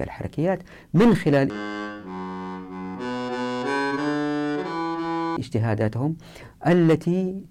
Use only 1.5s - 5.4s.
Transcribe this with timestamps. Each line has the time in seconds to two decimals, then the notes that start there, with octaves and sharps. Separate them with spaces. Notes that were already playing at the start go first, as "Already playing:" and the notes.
Already playing: G#2
1.97 F#2
2.63 F#2
2.96 B2
3.30 B2
3.63 C#3
3.92 C#3
3.97 D3
4.57 F#3
4.63 E3
4.96 E3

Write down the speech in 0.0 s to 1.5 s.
الحركيات من خلال